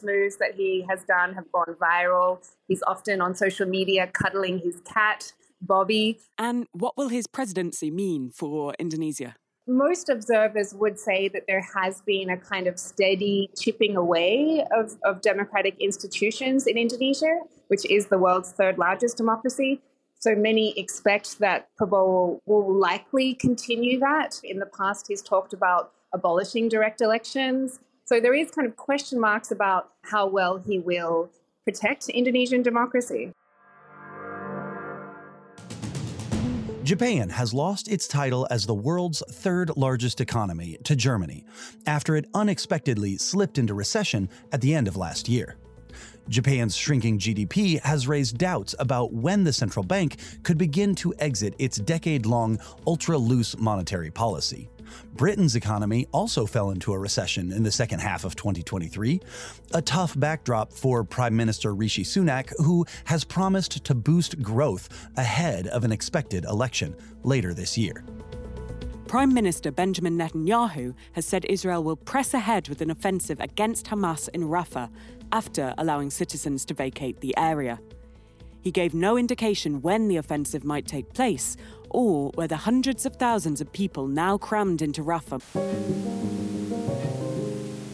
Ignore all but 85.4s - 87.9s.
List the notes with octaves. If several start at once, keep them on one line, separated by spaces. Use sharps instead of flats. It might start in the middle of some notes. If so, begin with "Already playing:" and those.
G3 C#5
G#2
G3
A#3
G#2
G#2
G#2
A#3
C3 C#5
C3
D#3 C5
G#3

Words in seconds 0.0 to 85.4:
moves that he has done have gone viral. He's often on social media cuddling his cat, Bobby. And what will his presidency mean for Indonesia? Most observers would say that there has been a kind of steady chipping away of, of democratic institutions in Indonesia, which is the world's third largest democracy. So many expect that Prabowo will likely continue that. In the past, he's talked about abolishing direct elections. So there is kind of question marks about how well he will protect Indonesian democracy. Japan has lost its title as the world's third largest economy to Germany after it unexpectedly slipped into recession at the end of last year. Japan's shrinking GDP has raised doubts about when the central bank could begin to exit its decade long ultra loose monetary policy. Britain's economy also fell into a recession in the second half of 2023, a tough backdrop for Prime Minister Rishi Sunak, who has promised to boost growth ahead of an expected election later this year. Prime Minister Benjamin Netanyahu has said Israel will press ahead with an offensive against Hamas in Rafah after allowing citizens to vacate the area. He gave no indication when the offensive might take place or where the hundreds of thousands of people now crammed into Rafah